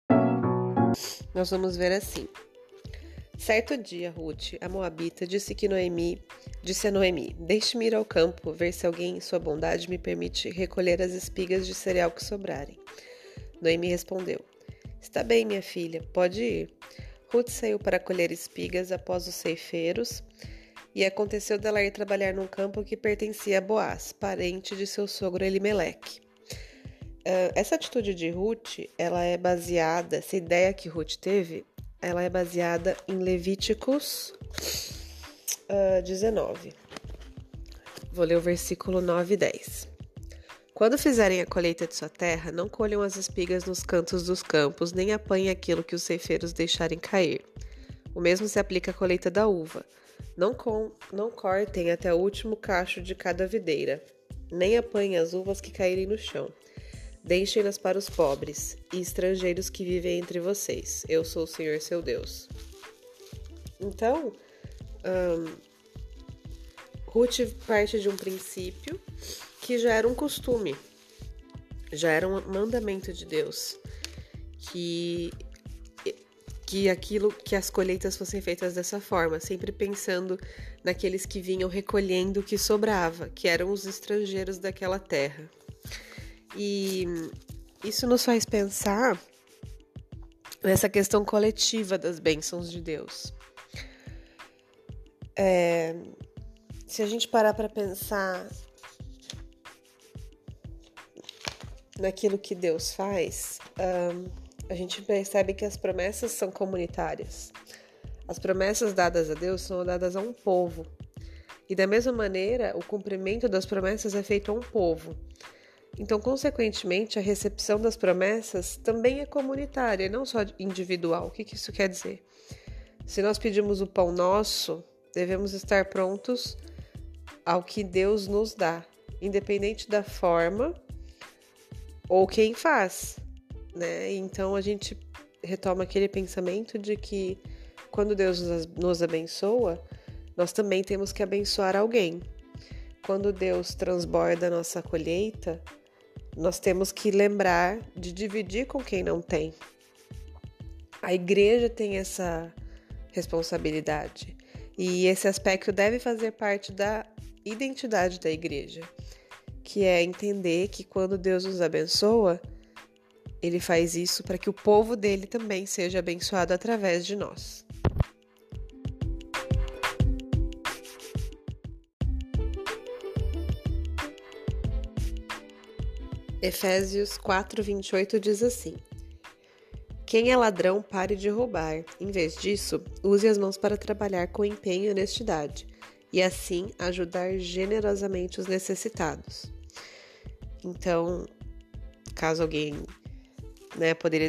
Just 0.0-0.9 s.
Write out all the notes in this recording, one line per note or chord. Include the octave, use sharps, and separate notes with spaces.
B2 F#3 A#3 C#4 E5
B2 F#3 B3
A#2 F#3 A#3 C#4 G#5